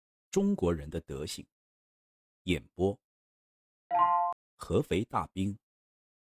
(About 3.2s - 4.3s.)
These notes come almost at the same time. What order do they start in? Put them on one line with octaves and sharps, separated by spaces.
F5 A5 C6